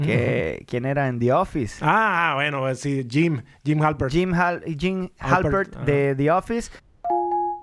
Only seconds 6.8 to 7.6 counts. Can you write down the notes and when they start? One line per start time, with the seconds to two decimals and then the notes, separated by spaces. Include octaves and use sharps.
7.04 F5
7.10 F4 G#5
7.31 G#5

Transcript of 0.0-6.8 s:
que, ¿quién era en The Office? Ah, bueno, pues sí, Jim, Jim Halpert. Jim, Hal Jim Halpert Halpert, de The Office.